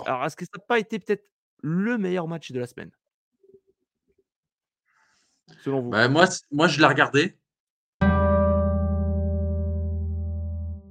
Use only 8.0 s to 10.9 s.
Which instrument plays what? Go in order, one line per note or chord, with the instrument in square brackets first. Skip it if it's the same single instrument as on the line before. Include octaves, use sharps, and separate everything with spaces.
[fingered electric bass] E2 G#3 [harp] G3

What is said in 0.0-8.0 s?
Alors, est-ce que ça n'a pas été peut-être le meilleur match de la semaine? Selon vous? Bah, moi, moi, je l'ai regardé.